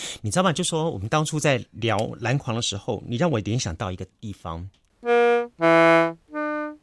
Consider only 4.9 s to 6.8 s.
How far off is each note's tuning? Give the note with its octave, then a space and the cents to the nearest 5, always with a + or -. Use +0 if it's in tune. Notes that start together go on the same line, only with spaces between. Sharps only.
A#3 +35
E3 +10
D4 +40